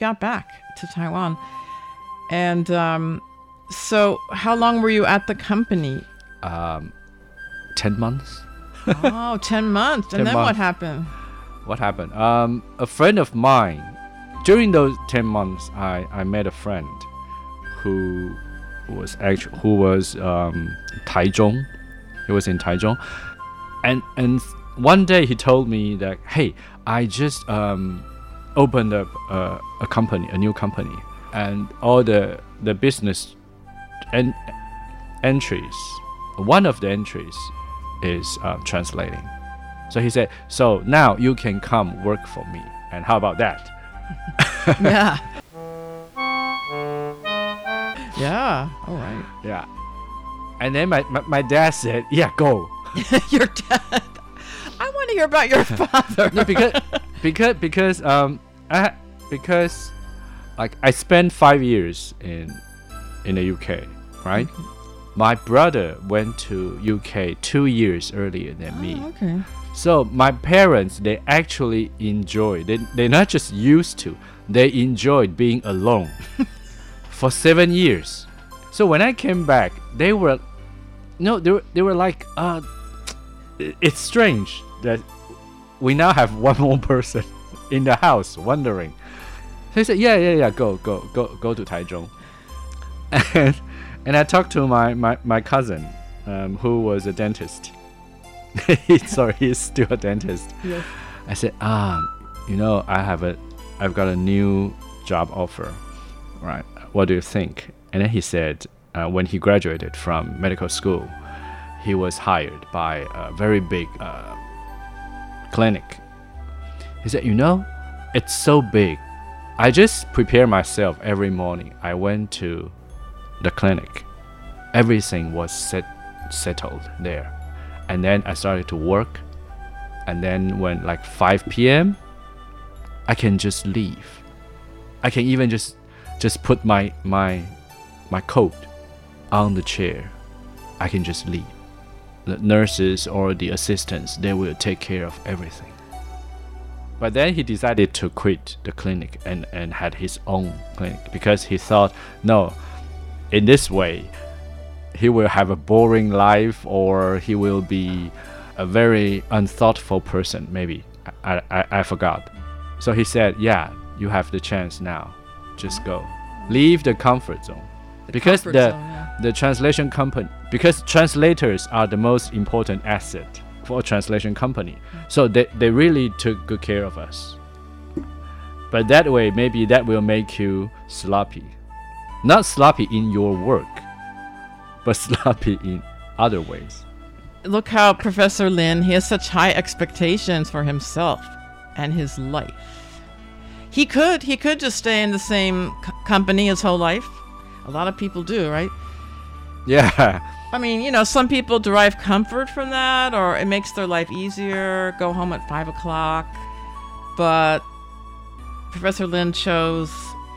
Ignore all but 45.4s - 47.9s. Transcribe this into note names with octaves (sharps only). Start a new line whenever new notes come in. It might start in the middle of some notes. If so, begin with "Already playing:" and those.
E3
C4 C#6
D3
G#3 D#5
A3 G5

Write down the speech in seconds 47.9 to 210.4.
Yeah. All right. Yeah. And then my, my, my dad said, yeah, go. your dad. I want to hear about your father. no, because because because um I because like I spent five years in in the UK, right? My brother went to UK two years earlier than me. Oh, okay. So my parents they actually enjoy they they're not just used to they enjoyed being alone for seven years. So when I came back, they were, no, they were, they were like, uh, it's strange that we now have one more person in the house wondering. So he said, yeah, yeah, yeah, go, go, go, go to Taichung. And, and I talked to my, my, my cousin, um, who was a dentist. Sorry, he's still a dentist. Yes. I said, ah, you know, I have a, I've got a new job offer, right? What do you think? And then he said, uh, when he graduated from medical school, he was hired by a very big uh, clinic. He said, you know, it's so big. I just prepare myself every morning. I went to the clinic. Everything was set, settled there. And then I started to work and then when like 5 p.m i can just leave i can even just just put my my my coat on the chair. I can just leave. The nurses or the assistants they will take care of everything. But then he decided to quit the clinic and and had his own clinic because he thought no in this way he will have a boring life or he will be a very unthoughtful person maybe. I, I, I forgot. So he said yeah you have the chance now. Just go. Leave the comfort zone because the zone, yeah. the translation company because translators are the most important asset for a translation company mm. so they, they really took good care of us but that way maybe that will make you sloppy not sloppy in your work but sloppy in other ways Look how Professor Lin, he has such high expectations for himself and his life. He could, he could just stay in the same c- company his whole life. A lot of people do, right? yeah I mean, you know, some people derive comfort from that, or it makes their life easier, go home at five o'clock. But Professor Lin chose